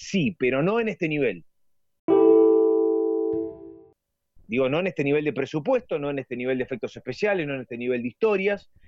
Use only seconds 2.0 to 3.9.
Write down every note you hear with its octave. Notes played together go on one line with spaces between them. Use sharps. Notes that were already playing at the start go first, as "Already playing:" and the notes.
E4 G4 A4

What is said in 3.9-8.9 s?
Digo, no en este nivel de presupuesto, no en este nivel de efectos especiales, no en este nivel de historias,